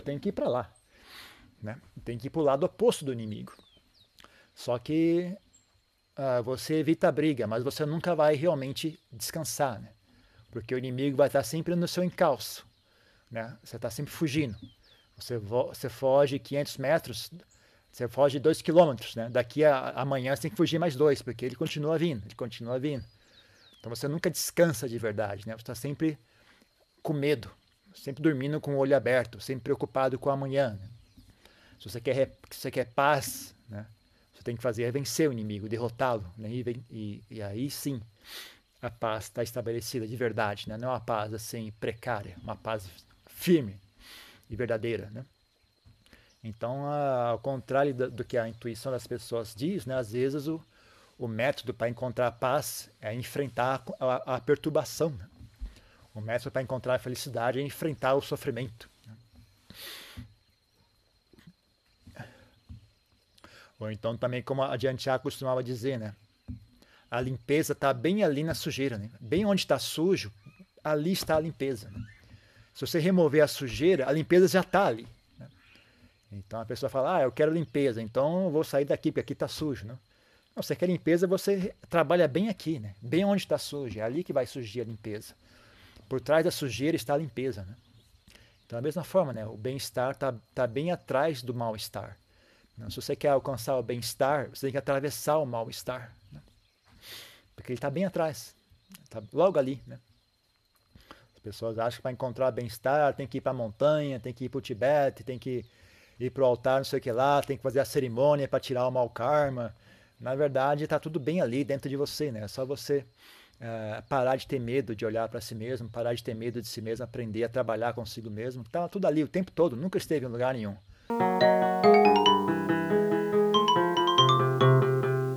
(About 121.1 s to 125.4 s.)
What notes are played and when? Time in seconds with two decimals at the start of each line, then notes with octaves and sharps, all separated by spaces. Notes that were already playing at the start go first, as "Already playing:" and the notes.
Already playing: A#3
121.20 F#3
121.41 F#3 D#5
121.62 F#4
121.83 G#3 F5
121.94 F#5
122.05 G2 G#5
122.16 A#5
122.26 G2 B5
122.48 E3
122.69 E3
122.90 G#3
123.11 E3
123.33 G#3
123.54 A3 C6
123.68 B5
123.76 F3
123.97 F3 B5
124.07 C6
124.18 C3 C6
124.29 D6
124.39 C3
124.61 C3 C#6
124.82 C3
125.03 C3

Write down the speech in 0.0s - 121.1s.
eu tenho que ir para lá. Né? Tem que ir para o lado oposto do inimigo. Só que uh, você evita a briga, mas você nunca vai realmente descansar, né? porque o inimigo vai estar sempre no seu encalço. Né? Você está sempre fugindo. Você, você foge 500 metros, você foge 2 quilômetros. Né? Daqui a amanhã você tem que fugir mais dois, porque ele continua vindo, ele continua vindo. Então você nunca descansa de verdade. Né? Você está sempre com medo, sempre dormindo com o olho aberto, sempre preocupado com o amanhã. Né? Se você quer, se você quer paz, né, você tem que fazer é vencer o inimigo, derrotá-lo. Né, e, e, e, aí sim a paz está estabelecida de verdade, né, não é uma paz assim precária, uma paz firme e verdadeira. Né? Então, ao contrário do, que a intuição das pessoas diz, né, às vezes o, o método para encontrar paz é enfrentar a, a perturbação. Né? O método para encontrar a felicidade é enfrentar o sofrimento. Ou então também como a Diantiá costumava dizer, né? A limpeza está bem ali na sujeira, né? Bem onde está sujo, ali está a limpeza. Né? Se você remover a sujeira, a limpeza já está ali. Né? Então a pessoa fala, ah, eu quero limpeza, então eu vou sair daqui porque aqui está sujo. Né? Não, você quer limpeza, você trabalha bem aqui, né? bem onde está sujo, é ali que vai surgir a limpeza. Por trás da sujeira está a limpeza. Né? Então, da mesma forma, né? o bem-estar está tá bem atrás do mal-estar. Se você quer alcançar o bem-estar, você tem que atravessar o mal-estar. Né? Porque ele está bem atrás, está logo ali. Né? As pessoas acham que para encontrar bem-estar tem que ir para a montanha, tem que ir para o Tibete, tem que ir para o altar, não sei o que lá, tem que fazer a cerimônia para tirar o mau karma. Na verdade, está tudo bem ali dentro de você, né? É só você uh, parar de ter medo de olhar para si mesmo, parar de ter medo de si mesmo, aprender a trabalhar consigo mesmo. Está tudo ali o tempo todo, nunca esteve em lugar nenhum,